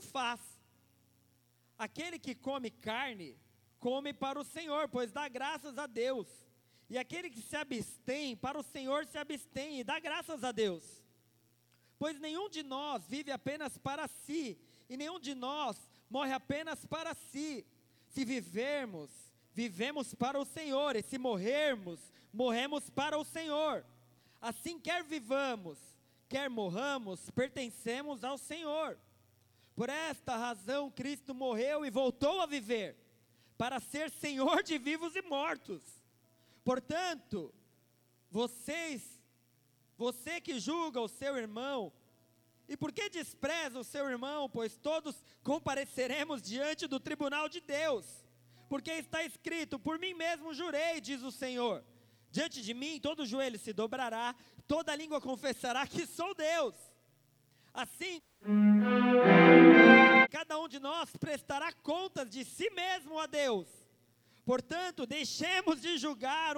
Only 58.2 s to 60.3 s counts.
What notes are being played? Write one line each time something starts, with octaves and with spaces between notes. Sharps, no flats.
G#3
B3
F3 G3 B3 C4 E4
A#3 C5 G5